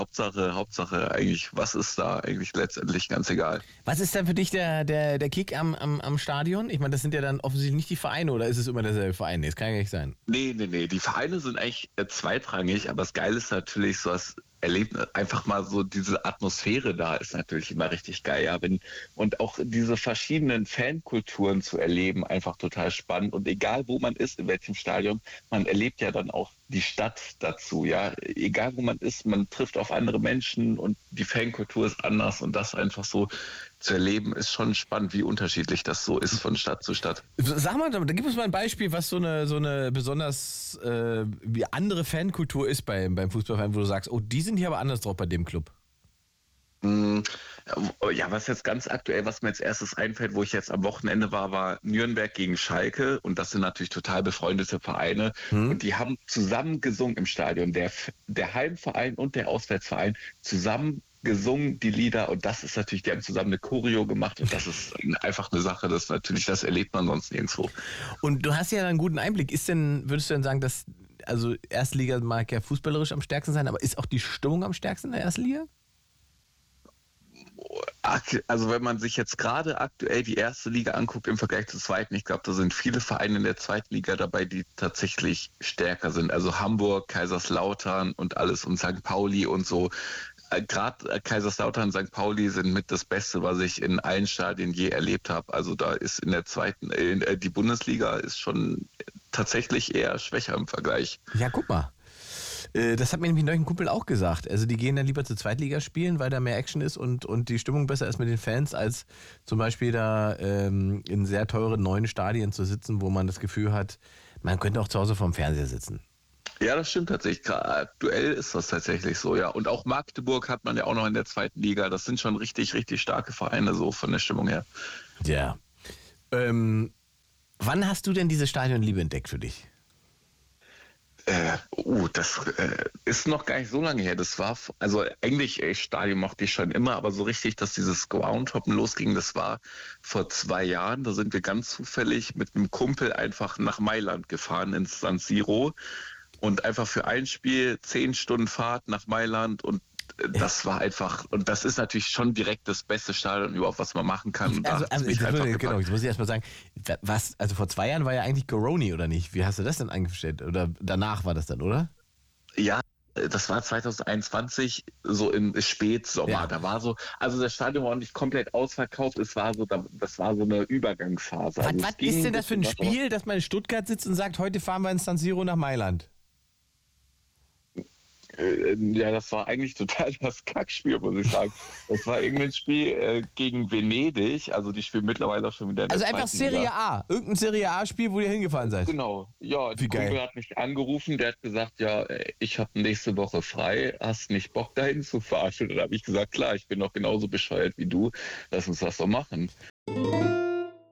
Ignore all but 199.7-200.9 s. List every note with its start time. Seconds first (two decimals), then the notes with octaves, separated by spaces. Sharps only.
199.88 A4
199.96 C4
200.04 A#4
200.12 E4
200.21 F4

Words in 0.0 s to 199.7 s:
Hauptsache, Hauptsache eigentlich, was ist da eigentlich letztendlich ganz egal. Was ist denn für dich der, der, der Kick am, am, am Stadion? Ich meine, das sind ja dann offensichtlich nicht die Vereine oder ist es immer derselbe Verein? Nee, das kann ja nicht sein. Nee, nee, nee. Die Vereine sind eigentlich äh, zweitrangig, aber das Geile ist natürlich so das Erlebnis, einfach mal so diese Atmosphäre da ist natürlich immer richtig geil, ja. Und auch diese verschiedenen Fankulturen zu erleben, einfach total spannend. Und egal wo man ist, in welchem Stadion, man erlebt ja dann auch die Stadt dazu, ja. Egal wo man ist, man trifft auf andere Menschen und die Fankultur ist anders und das einfach so zu erleben, ist schon spannend, wie unterschiedlich das so ist von Stadt zu Stadt. Sag mal, da gib uns mal ein Beispiel, was so eine, so eine besonders äh, wie andere Fankultur ist beim, beim Fußballverein, wo du sagst, oh, die sind hier aber anders drauf bei dem Club. Mm, Ja, was jetzt ganz aktuell, was mir als erstes einfällt, wo ich jetzt am Wochenende war, war Nürnberg gegen Schalke. Und das sind natürlich total befreundete Vereine. Und die haben zusammen gesungen im Stadion. Der, der Heimverein und der Auswärtsverein zusammen gesungen die Lieder. Und das ist natürlich, die haben zusammen eine Choreo gemacht. Und das ist einfach eine Sache, das natürlich, das erlebt man sonst nirgendwo. Und du hast ja einen guten Einblick. Ist denn, würdest du denn sagen, dass, also Erstliga mag ja fußballerisch am stärksten sein, aber ist auch die Stimmung am stärksten in der ersten Liga? Ak- Also wenn man sich jetzt gerade aktuell die erste Liga anguckt im Vergleich zur zweiten, ich glaube, da sind viele Vereine in der zweiten Liga dabei, die tatsächlich stärker sind. Also Hamburg, Kaiserslautern und alles und St. Pauli und so. Gerade Kaiserslautern und St. Pauli sind mit das Beste, was ich in allen Stadien je erlebt habe. Also da ist in der zweiten, äh, die Bundesliga ist schon tatsächlich eher schwächer im Vergleich. Ja, guck mal. Äh, Das hat mir nämlich neulich ein Kumpel auch gesagt. Also die gehen dann lieber zur Zweitliga spielen, weil da mehr Action ist und, und die Stimmung besser ist mit den Fans, als zum Beispiel da ähm, in sehr teuren neuen Stadien zu sitzen, wo man das Gefühl hat, man könnte auch zu Hause vorm Fernseher sitzen. Ja, das stimmt tatsächlich. Gerade aktuell ist das tatsächlich so, ja. Und auch Magdeburg hat man ja auch noch in der zweiten Liga. Das sind schon richtig, richtig starke Vereine, so von der Stimmung her. Ja. Ähm, wann hast du denn diese Stadionliebe entdeckt für dich? Äh, uh, das äh, ist noch gar nicht so lange her. Das war, also eigentlich äh, Stadion mochte ich schon immer, aber so richtig, dass dieses Groundhoppen losging, das war vor zwei Jahren. Da sind wir ganz zufällig mit einem Kumpel einfach nach Mailand gefahren ins San Siro und einfach für ein Spiel zehn Stunden Fahrt nach Mailand und das war einfach, und das ist natürlich schon direkt das beste Stadion überhaupt, was man machen kann. Also, also ich, einfach genau, jetzt muss ich erstmal sagen, was, also vor zwei Jahren war ja eigentlich Coroni, oder nicht? Wie hast du das denn eingestellt? Oder danach war das dann, oder? Ja, das war 2021, so im Spätsommer. Ja. Da war so, also das Stadion war nicht komplett ausverkauft, es war so, da- das war so eine Übergangsphase. Was, Also was ist denn das für ein Spiel, dass man in Stuttgart sitzt und sagt, heute fahren wir ins San Siro nach Mailand? Äh, ja, das war eigentlich total das Kackspiel, muss ich sagen. Das war irgendein Spiel äh, gegen Venedig, also die spielen mittlerweile auch schon wieder Also einfach Serie Liga. A. Irgendein Serie A-Spiel, wo ihr hingefahren seid. Genau, ja, Wie der Kumpel geil. hat mich angerufen, der hat gesagt, ja, äh, ich habe nächste Woche frei, hast nicht Bock dahin zu fahren? Und dann habe ich gesagt, klar, ich bin doch genauso bescheuert wie du, lass uns das doch machen.